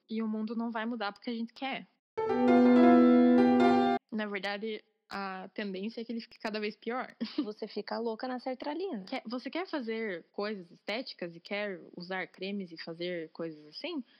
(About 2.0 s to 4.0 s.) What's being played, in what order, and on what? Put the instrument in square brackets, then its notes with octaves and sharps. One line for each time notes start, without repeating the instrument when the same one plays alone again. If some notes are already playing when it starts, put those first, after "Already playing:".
[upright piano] A4
[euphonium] B3 [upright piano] G4
[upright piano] F4
F4
E4
F4
G4
F4
G4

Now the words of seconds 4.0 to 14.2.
Na verdade, a tendência é que ele fique cada vez pior. Você fica louca na sertralina. Quer, você quer fazer coisas estéticas e quer usar cremes e fazer coisas assim?